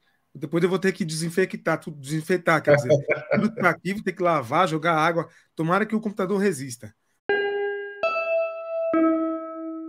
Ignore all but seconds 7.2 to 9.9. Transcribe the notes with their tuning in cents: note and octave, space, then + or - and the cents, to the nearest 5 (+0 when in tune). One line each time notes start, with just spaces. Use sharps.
G#4 -45
E5 +0
E4 -30